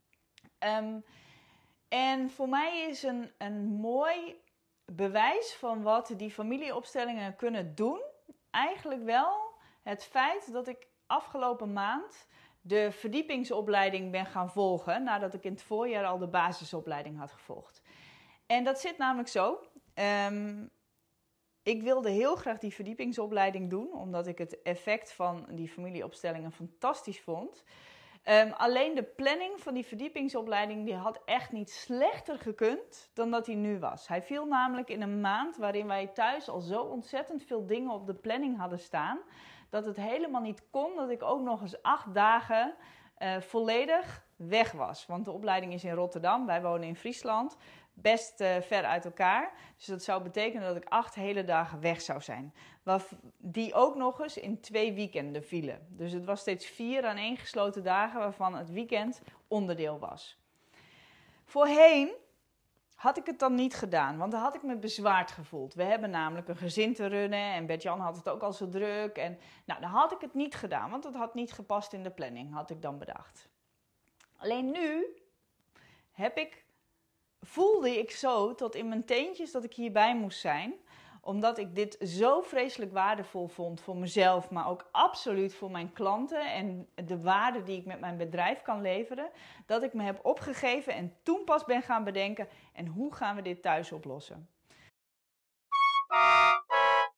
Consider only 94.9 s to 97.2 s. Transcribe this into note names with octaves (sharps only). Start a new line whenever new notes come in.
C#6
F#4 E5 F5 A#5 D6 D#6
A#4 C5 C#5 E5 G#5 B5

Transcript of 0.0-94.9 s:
Um, en voor mij is een, een mooi bewijs van wat die familieopstellingen kunnen doen, eigenlijk wel het feit dat ik afgelopen maand de verdiepingsopleiding ben gaan volgen nadat ik in het voorjaar al de basisopleiding had gevolgd. En dat zit namelijk zo. Um, ik wilde heel graag die verdiepingsopleiding doen, omdat ik het effect van die familieopstellingen fantastisch vond. Um, alleen de planning van die verdiepingsopleiding die had echt niet slechter gekund dan dat hij nu was. Hij viel namelijk in een maand waarin wij thuis al zo ontzettend veel dingen op de planning hadden staan. Dat het helemaal niet kon dat ik ook nog eens acht dagen uh, volledig weg was. Want de opleiding is in Rotterdam, wij wonen in Friesland best uh, ver uit elkaar. Dus dat zou betekenen dat ik acht hele dagen weg zou zijn. Die ook nog eens in twee weekenden vielen. Dus het was steeds vier aan één gesloten dagen waarvan het weekend onderdeel was. Voorheen had ik het dan niet gedaan, want dan had ik me bezwaard gevoeld. We hebben namelijk een gezin te runnen en Bert-Jan had het ook al zo druk. En nou, dan had ik het niet gedaan, want het had niet gepast in de planning, had ik dan bedacht. Alleen nu heb ik voelde ik zo tot in mijn teentjes dat ik hierbij moest zijn. Omdat ik dit zo vreselijk waardevol vond voor mezelf, maar ook absoluut voor mijn klanten en de waarde die ik met mijn bedrijf kan leveren. Dat ik me heb opgegeven en toen pas ben gaan bedenken: en hoe gaan we dit thuis oplossen?